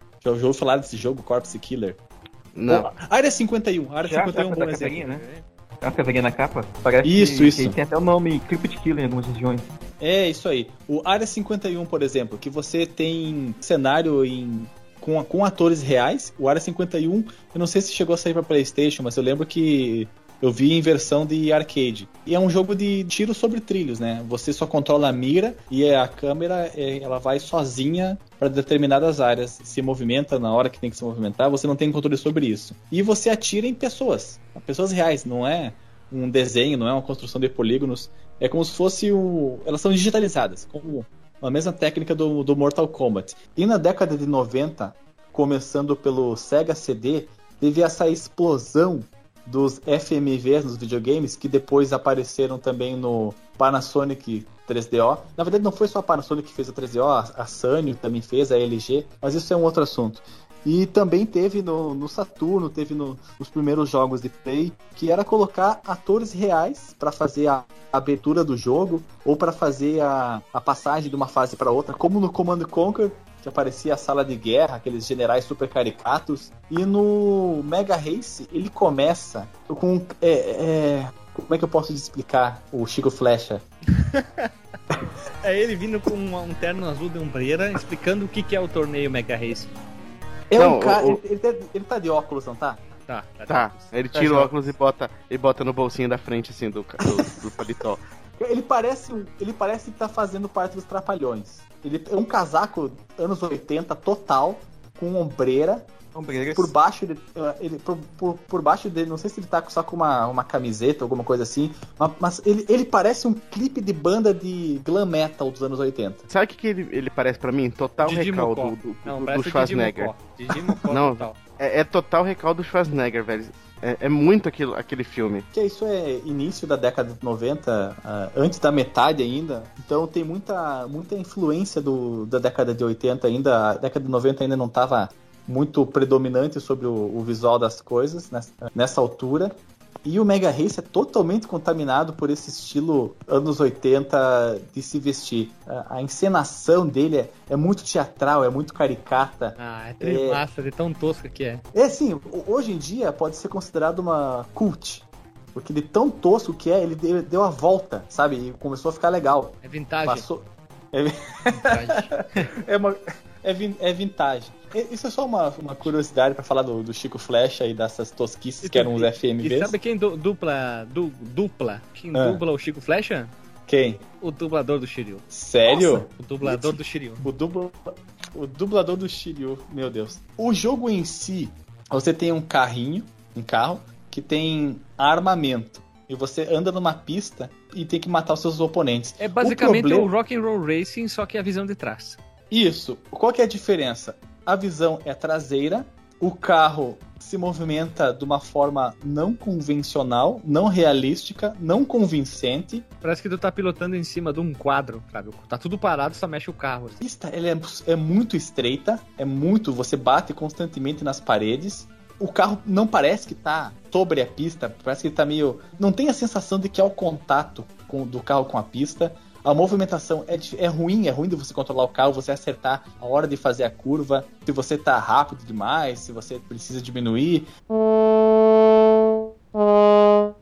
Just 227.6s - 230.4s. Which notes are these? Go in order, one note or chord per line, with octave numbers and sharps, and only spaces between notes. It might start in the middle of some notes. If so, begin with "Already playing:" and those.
A3
G#3